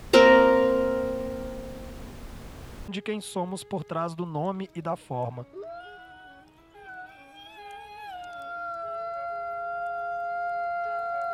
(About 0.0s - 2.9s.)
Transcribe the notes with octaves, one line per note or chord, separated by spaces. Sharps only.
A#3 C4 A#4